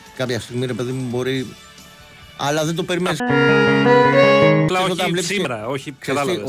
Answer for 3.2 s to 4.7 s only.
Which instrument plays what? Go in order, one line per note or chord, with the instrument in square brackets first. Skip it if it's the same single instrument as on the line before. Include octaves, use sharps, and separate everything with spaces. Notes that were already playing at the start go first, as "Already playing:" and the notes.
Already playing: [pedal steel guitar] B3
[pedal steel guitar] C#3 [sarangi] A#4
[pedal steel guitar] G#3
C#3
[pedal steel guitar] B3 [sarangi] B4
[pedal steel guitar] C#3
[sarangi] C#5
[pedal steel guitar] G#3
D#3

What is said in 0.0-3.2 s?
Κάποια στιγμή, ρε παιδί μου, μπορεί... Αλλά δεν το περιμένεις.